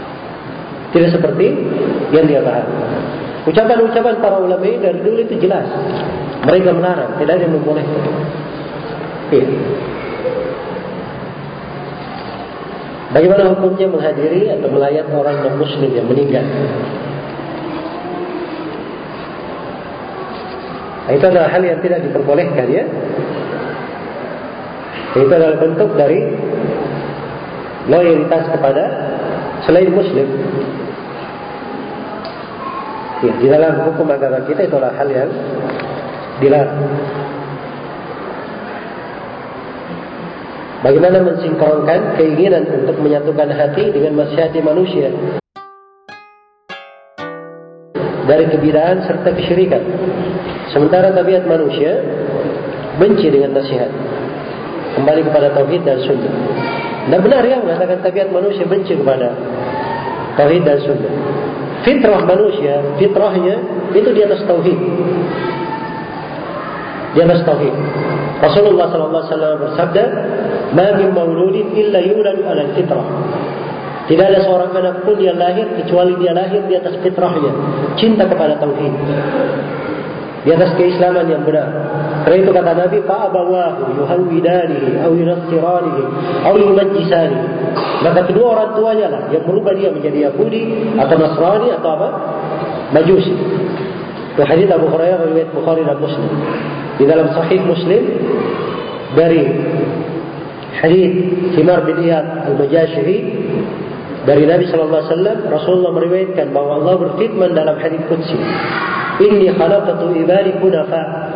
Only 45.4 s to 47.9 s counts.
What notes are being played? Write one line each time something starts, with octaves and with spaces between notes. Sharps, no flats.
G4
G#4 G#5
G#4 C#5 E5 F5 G5 G#5
E3 D4 F#4